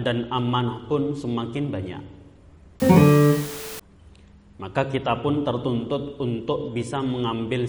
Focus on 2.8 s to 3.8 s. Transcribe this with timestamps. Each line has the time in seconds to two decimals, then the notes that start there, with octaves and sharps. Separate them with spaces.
2.82 C4
2.89 F#3
2.96 D3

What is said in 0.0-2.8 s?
dan amanah pun semakin banyak.